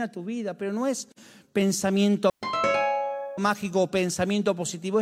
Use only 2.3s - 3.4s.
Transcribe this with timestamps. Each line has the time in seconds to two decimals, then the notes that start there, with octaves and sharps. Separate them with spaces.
2.43 C6
2.53 E5
2.64 C#5
2.74 G#5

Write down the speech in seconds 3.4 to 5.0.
mágico o pensamiento positivo,